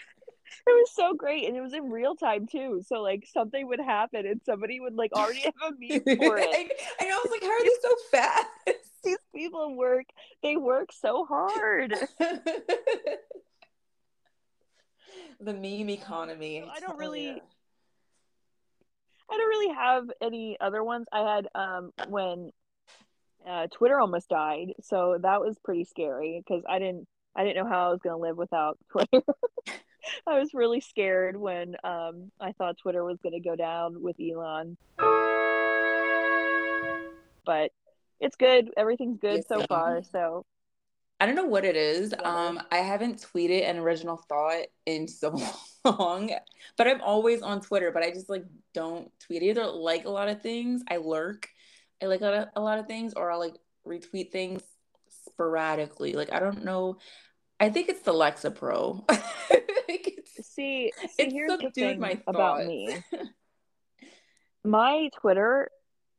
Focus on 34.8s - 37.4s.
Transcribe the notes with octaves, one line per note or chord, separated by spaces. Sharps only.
E4 A4 C#5 D#6 E6